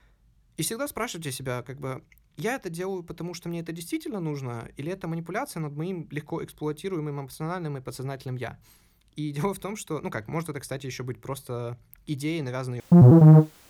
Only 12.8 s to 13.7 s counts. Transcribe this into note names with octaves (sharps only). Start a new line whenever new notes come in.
F3
B2
E3
D#3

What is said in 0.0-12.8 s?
И всегда спрашивайте себя, как бы, я это делаю, потому что мне это действительно нужно, или это манипуляция над моим легко эксплуатируемым эмоциональным и подсознательным «я». И дело в том, что, ну как, может это, кстати, еще быть просто идеей, навязанной